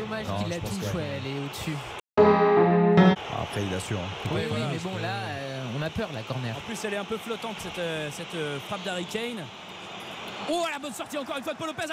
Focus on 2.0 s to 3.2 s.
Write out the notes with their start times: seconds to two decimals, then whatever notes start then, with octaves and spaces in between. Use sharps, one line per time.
2.17 F2 G#3
2.57 F3
2.97 F#3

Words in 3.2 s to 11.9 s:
Après, il assure. hein. Oui, oui, voilà, mais bon, que- là, euh, on a peur, la corner. En plus, elle est un peu flottante cette, euh, cette euh, frappe d'Harry Kane. Oh, la bonne sortie encore une fois de Paul Lopez.